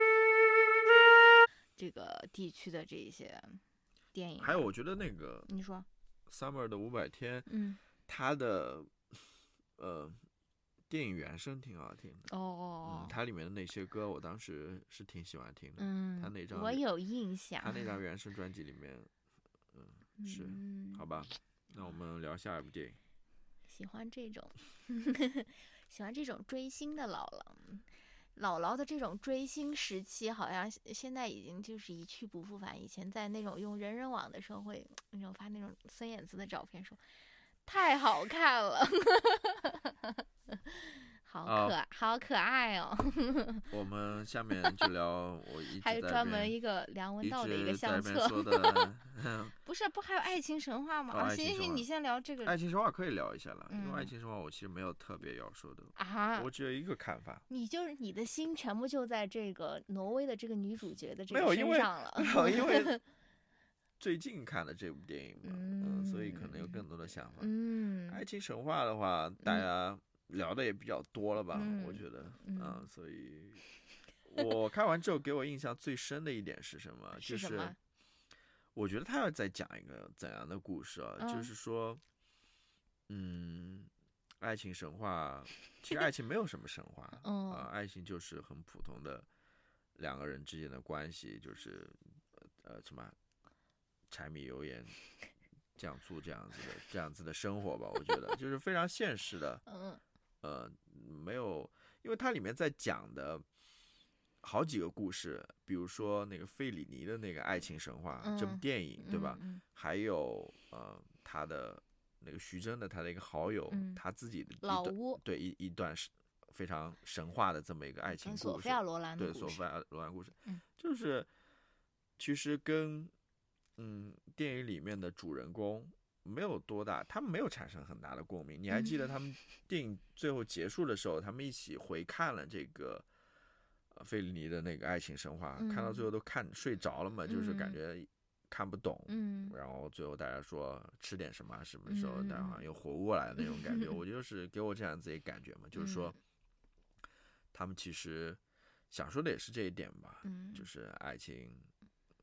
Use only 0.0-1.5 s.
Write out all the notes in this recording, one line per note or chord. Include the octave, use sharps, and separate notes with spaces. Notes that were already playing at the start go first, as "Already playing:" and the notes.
Already playing: A4
A4
A#4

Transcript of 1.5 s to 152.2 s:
这个地区的这一些电影。还有，我觉得那个你说，Summer 的五百天，嗯，它的 呃电影原声挺好听的。哦它里面的那些歌，我当时是挺喜欢听的。嗯，他那张我有印象。他那张原声专辑里面。嗯，是，好吧，那我们聊下一部电影。喜欢这种，喜欢这种追星的姥姥，姥姥的这种追星时期，好像现在已经就是一去不复返。以前在那种用人人网的时候，会那种发那种孙燕姿的照片，说太好看了。好啊。可好可爱哦，我们下面就聊我一直还有专门一个梁文道的一个相册，说的。不是不还有爱情神话吗？行行行，你先聊这个。爱情神话可以聊一下了，因为嗯。爱情神话我其实没有特别要说的，啊。我，只有一个看法。你就是你的心全部就在这个挪威的这个女主角的这个没有因为身上了。没有，因为最近看的这部电影嘛，嗯嗯，所以可能有更多的想法。嗯爱情神话的话，大家聊的也比较多了吧？嗯我觉得，嗯嗯，所以我看完之后给我印象最深的一点是什么？就是什么？我觉得他要再讲一个怎样的故事啊？嗯就是说，嗯，爱情神话，其实爱情没有什么神话， 嗯啊，爱情就是很普通的两个人之间的关系，就是呃呃什么柴米油盐酱醋这样子的这样子的生活吧，我觉得就是非常现实的，嗯呃，没有，因为它里面在讲的好几个故事，比如说那个费里尼的那个爱情神话、这部嗯电影，对吧？嗯还有呃他的那个徐峥的他的一个好友，嗯他自己的老屋对一一段是非常神话的这么一个爱情故事跟索菲，亚罗兰对索菲亚罗兰故事，嗯就是其实跟嗯电影里面的主人公没有多大，他们没有产生很大的共鸣。你还记得他们电影最后结束的时候，他们一起回看了这个呃费里尼的那个爱情神话，嗯看到最后都看睡着了嘛，就是感嗯。觉看不懂。嗯。然后最后大家说吃点什么，什么时候大家好像又活过来的那种感觉，我 就是给我这样子一个感觉嘛，就是说他们其实想说的也是这一点吧，嗯，就是爱情